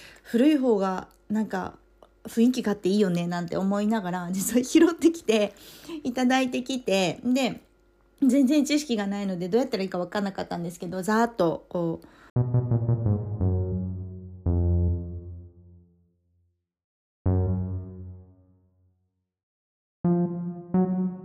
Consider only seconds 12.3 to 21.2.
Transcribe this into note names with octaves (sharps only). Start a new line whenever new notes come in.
B2
B2
A#2
A#2
G#2
F#2
F2
F#2
F3
F#3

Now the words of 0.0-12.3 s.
古い方がなんか雰囲気があっていいよねなんて思いながら実は拾ってきていただいてきて、で、全然知識がないのでどうやったらいいかわかんなかったんですけど、ざーっとこう、